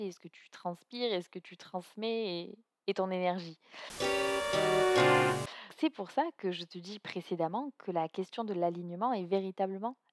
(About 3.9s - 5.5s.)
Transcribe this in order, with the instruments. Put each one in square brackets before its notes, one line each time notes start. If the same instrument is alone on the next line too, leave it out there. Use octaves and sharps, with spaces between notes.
[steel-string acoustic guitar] C#4 G4 B4 [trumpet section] A#4 C#5 D5
[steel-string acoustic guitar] D#3 G3 [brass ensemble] F#4
[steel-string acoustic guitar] A#2 C#3 G#3 [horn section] C4 D4 F4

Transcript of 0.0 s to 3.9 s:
et ce que tu transpires, et ce que tu transmets, et, et ton énergie.